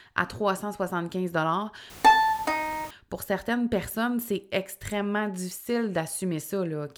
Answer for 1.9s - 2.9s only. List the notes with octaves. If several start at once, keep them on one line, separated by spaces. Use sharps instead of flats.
A5
D#4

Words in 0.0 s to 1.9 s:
à 375 dollars.